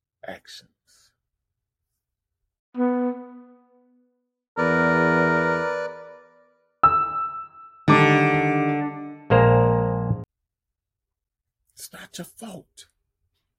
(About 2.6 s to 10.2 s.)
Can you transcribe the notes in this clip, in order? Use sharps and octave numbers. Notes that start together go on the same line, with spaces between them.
B3
E2 A#4 B4 D5
E6
D3 D#3 G3 D6
A#1 G#3 A#3 C5 A#5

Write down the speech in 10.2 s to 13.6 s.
It's not your fault.